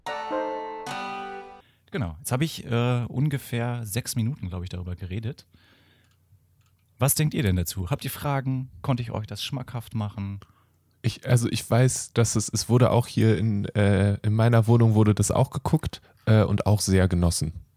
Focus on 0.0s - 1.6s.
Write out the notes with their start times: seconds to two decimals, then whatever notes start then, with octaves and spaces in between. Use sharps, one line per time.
0.06 A3 D5 F#5 A#5
0.31 D#4 C5
0.87 G3 G#3 B3